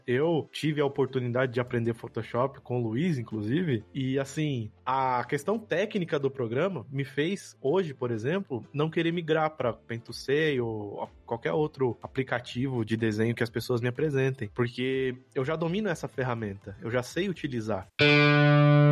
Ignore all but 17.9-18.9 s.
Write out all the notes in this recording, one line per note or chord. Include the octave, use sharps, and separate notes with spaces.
D3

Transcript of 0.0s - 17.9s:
Eu tive a oportunidade de aprender Photoshop com o Luiz, inclusive, e assim, a questão técnica do programa me fez hoje, por exemplo, não querer migrar para Pentusei ou qualquer outro aplicativo de desenho que as pessoas me apresentem, porque eu já domino essa ferramenta, eu já sei utilizar.